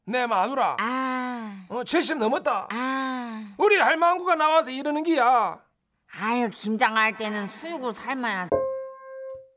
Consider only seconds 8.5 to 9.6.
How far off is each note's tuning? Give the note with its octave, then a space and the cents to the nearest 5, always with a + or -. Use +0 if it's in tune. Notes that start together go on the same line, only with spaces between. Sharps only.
C5 +20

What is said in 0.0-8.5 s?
내 마누라. 아, 어, 70 넘었다. 아. 우리 할망구가 나와서 이러는 기야. 아유 김장할 때는 수육을 삶아야